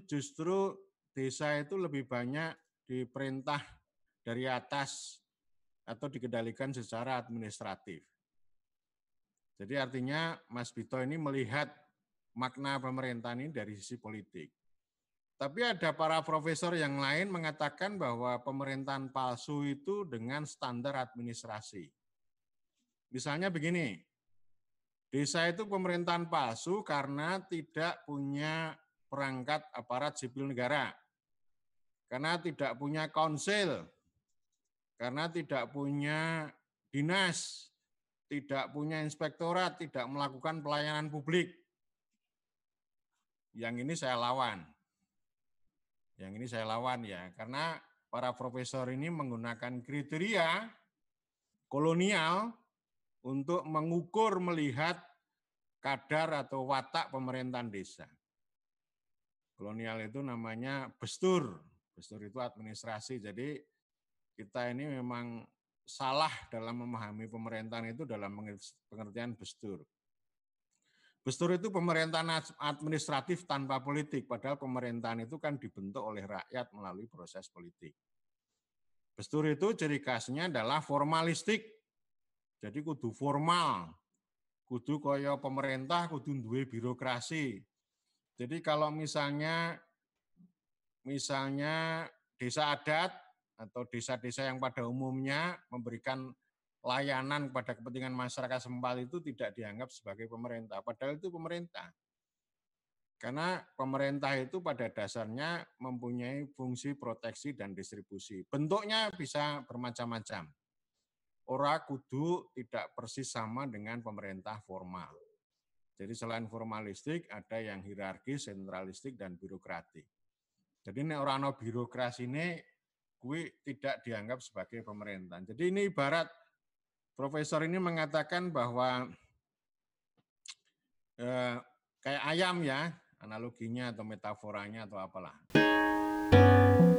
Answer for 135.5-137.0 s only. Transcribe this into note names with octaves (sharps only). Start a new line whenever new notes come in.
D#4 G#4 C#5
G2 B3 C#4 D5
F3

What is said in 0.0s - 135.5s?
justru desa itu lebih banyak diperintah dari atas atau dikendalikan secara administratif. Jadi artinya Mas Bito ini melihat makna pemerintahan ini dari sisi politik. Tapi ada para profesor yang lain mengatakan bahwa pemerintahan palsu itu dengan standar administrasi. Misalnya begini, desa itu pemerintahan palsu karena tidak punya perangkat aparat sipil negara, karena tidak punya konsil, karena tidak punya dinas, tidak punya inspektorat, tidak melakukan pelayanan publik. Yang ini saya lawan. Yang ini saya lawan ya, karena para profesor ini menggunakan kriteria kolonial untuk mengukur melihat kadar atau watak pemerintahan desa. Kolonial itu namanya bestur. Bestur itu administrasi. Jadi kita ini memang salah dalam memahami pemerintahan itu dalam pengertian bestur. Bestur itu pemerintahan administratif tanpa politik, padahal pemerintahan itu kan dibentuk oleh rakyat melalui proses politik. Bestur itu ciri khasnya adalah formalistik. Jadi kudu formal. Kudu kaya pemerintah, kudu duwe birokrasi. Jadi kalau misalnya misalnya desa adat atau desa-desa yang pada umumnya memberikan layanan kepada kepentingan masyarakat sempal itu tidak dianggap sebagai pemerintah. Padahal itu pemerintah. Karena pemerintah itu pada dasarnya mempunyai fungsi proteksi dan distribusi. Bentuknya bisa bermacam-macam. Ora kudu tidak persis sama dengan pemerintah formal. Jadi selain formalistik, ada yang hierarkis, sentralistik, dan birokratik. Jadi ini orang birokrasi ini kui tidak dianggap sebagai pemerintahan. Jadi ini ibarat profesor ini mengatakan bahwa eh, kayak ayam ya, analoginya atau metaforanya atau apalah,